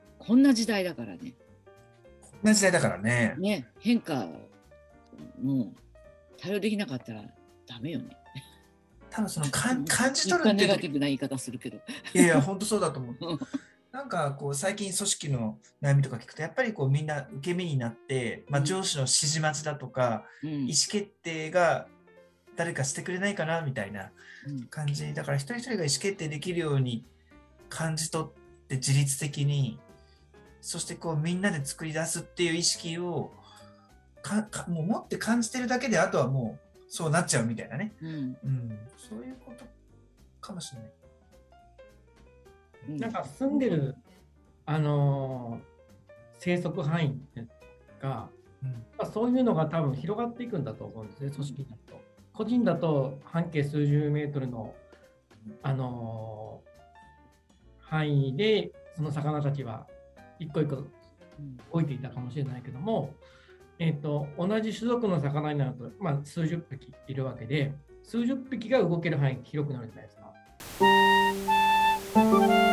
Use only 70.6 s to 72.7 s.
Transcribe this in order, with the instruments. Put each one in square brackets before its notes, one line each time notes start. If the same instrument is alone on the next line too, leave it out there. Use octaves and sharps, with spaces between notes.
[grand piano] G3 [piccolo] A#5
[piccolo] A5
[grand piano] A3 [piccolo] A5
[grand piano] G3 [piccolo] D6
[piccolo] G5
F5